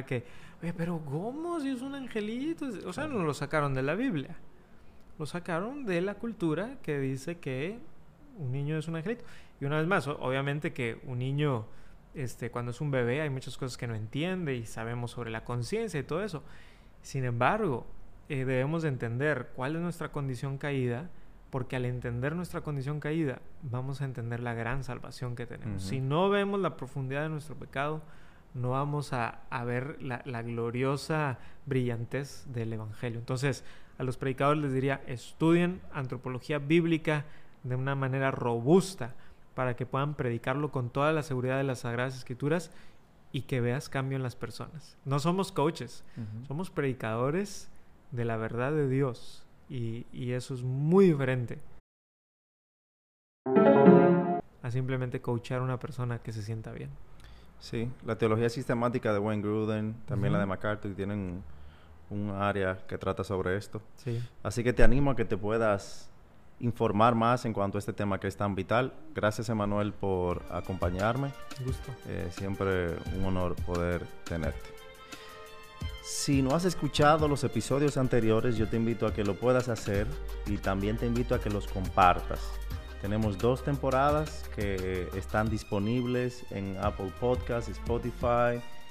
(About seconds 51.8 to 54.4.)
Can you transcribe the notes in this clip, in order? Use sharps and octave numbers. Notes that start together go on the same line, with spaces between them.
C3
A3
C#4
C#3
F3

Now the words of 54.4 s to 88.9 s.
a simplemente coachar a una persona que se sienta bien. Sí, la teología sistemática de Wayne Gruden, también la de MacArthur, tienen un área que trata sobre esto. Sí. Así que te animo a que te puedas informar más en cuanto a este tema que es tan vital. Gracias, Emanuel, por acompañarme. Gusto. Eh, siempre un honor poder tenerte. Si no has escuchado los episodios anteriores, yo te invito a que lo puedas hacer y también te invito a que los compartas. Tenemos dos temporadas que están disponibles en Apple Podcasts, Spotify,